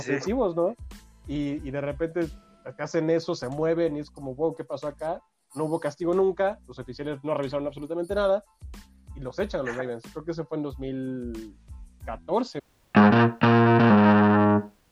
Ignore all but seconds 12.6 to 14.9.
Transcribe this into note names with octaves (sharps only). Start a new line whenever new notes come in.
G#2
A#2
A#2
A#2
G#2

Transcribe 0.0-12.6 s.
ofensivos, ¿no? Y, y, de repente hacen eso, se mueven y es como, wow, ¿qué pasó acá? No hubo castigo nunca, los oficiales no revisaron absolutamente nada y los echan a los Ravens. Creo que ese fue en 2014,